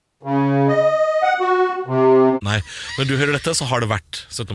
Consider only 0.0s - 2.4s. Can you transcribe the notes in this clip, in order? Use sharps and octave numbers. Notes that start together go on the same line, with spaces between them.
C#3
D#5
F#5
F#4
C3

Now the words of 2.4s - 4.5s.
Nei, når du hører dette, så har det vært 17.